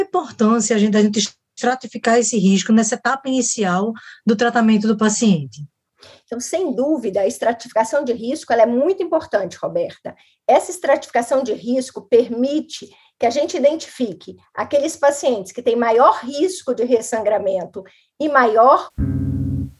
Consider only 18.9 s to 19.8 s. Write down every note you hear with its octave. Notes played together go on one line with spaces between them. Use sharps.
C#2 F#2 C3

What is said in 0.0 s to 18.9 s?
importância a gente, a gente estratificar esse risco nessa etapa inicial do tratamento do paciente? Então, sem dúvida, a estratificação de risco é muito importante, Roberta. Essa estratificação de risco permite que a gente identifique aqueles pacientes que têm maior risco de ressangramento e maior